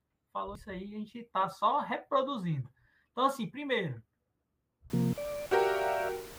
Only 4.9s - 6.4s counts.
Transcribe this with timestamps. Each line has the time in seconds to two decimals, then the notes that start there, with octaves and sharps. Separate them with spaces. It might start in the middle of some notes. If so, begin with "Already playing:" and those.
4.93 C3 F3 A#3
5.18 D5
5.51 F#4 G4 A#4 D5 E5 F5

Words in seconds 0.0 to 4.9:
falou isso aí, a gente tá só reproduzindo. Então, assim, primeiro,